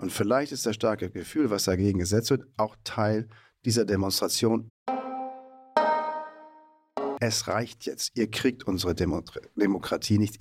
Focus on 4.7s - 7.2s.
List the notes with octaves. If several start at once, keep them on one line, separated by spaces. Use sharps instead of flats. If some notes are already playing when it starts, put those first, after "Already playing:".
C4
D#4
C#3